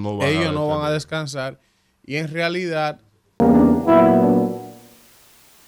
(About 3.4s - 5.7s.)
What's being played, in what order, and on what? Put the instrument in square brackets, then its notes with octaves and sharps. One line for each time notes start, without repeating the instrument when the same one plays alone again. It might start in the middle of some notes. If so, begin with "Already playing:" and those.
Already playing: [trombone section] E2 C#3 G3 A#3
D4
A#2 F#3 B3 E4
D4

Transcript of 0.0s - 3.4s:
no van ellos a no van a detener. descansar. Y en realidad,